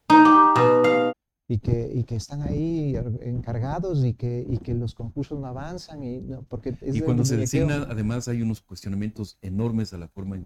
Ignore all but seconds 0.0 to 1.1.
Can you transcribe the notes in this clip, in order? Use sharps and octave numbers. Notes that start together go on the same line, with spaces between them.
D#4
G4
B2
F5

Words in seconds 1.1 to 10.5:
y que, y que están ahí encargados y que, y que los concursos no avanzan. Y, porque y cuando se designa, además hay unos cuestionamientos enormes a la forma en